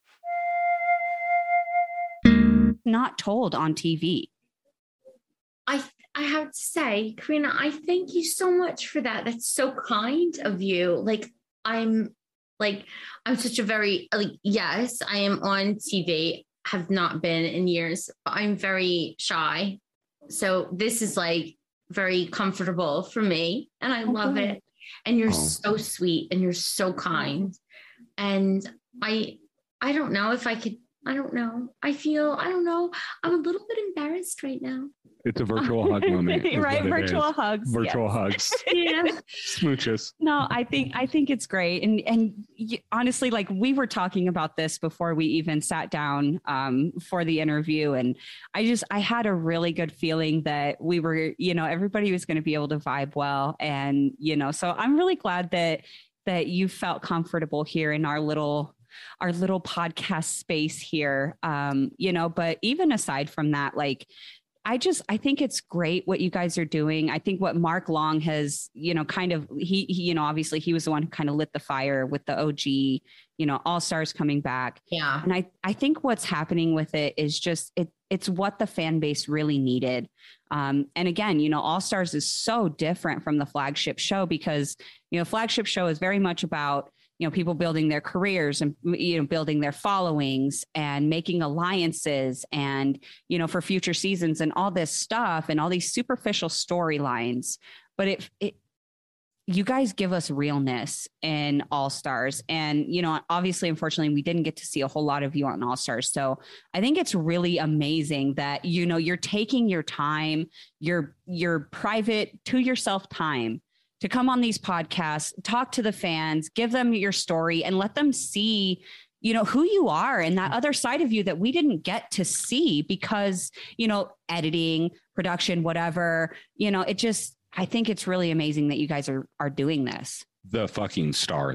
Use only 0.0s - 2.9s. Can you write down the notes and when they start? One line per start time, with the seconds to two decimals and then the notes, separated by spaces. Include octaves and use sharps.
0.25 F5
2.25 D2 G#3 A#3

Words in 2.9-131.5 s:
not told on TV. I I have to say, Corrina, I thank you so much for that. That's so kind of you. Like I'm like I'm such a very like yes, I am on TV, have not been in years, but I'm very shy. So this is like very comfortable for me and I love it. And you're Oh. so sweet and you're so kind. And I I don't know if I could I don't know. I feel I don't know. I'm a little bit embarrassed right now. It's a virtual hug moment, right? Virtual hugs. virtual yes. hugs, Yeah. smooches. No, I think I think it's great, and and honestly, like we were talking about this before we even sat down um, for the interview, and I just I had a really good feeling that we were, you know, everybody was going to be able to vibe well, and you know, so I'm really glad that that you felt comfortable here in our little our little podcast space here um you know but even aside from that like I just I think it's great what you guys are doing. I think what Mark Long has, you know, kind of he, he you know, obviously he was the one who kind of lit the fire with the OG, you know, All Stars coming back. Yeah. And I I think what's happening with it is just it it's what the fan base really needed. Um, and again, you know, All Stars is so different from the flagship show because you know, flagship show is very much about you know people building their careers and you know building their followings and making alliances and you know for future seasons and all this stuff and all these superficial storylines. But it it you guys give us realness in all stars. And you know obviously unfortunately we didn't get to see a whole lot of you on all stars. So i think it's really amazing that you know you're taking your time your your private to yourself time to come on these podcasts talk to the fans give them your story and let them see you know who you are and that other side of you that we didn't get to see because you know editing production whatever you know it just i think it's really amazing that you guys are are doing this The fucking star